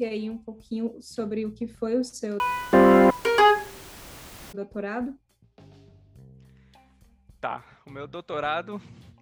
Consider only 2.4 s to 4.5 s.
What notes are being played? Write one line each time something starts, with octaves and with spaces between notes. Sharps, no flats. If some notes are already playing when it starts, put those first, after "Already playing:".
Already playing: B4
G3 C4 F4
A#4
G#4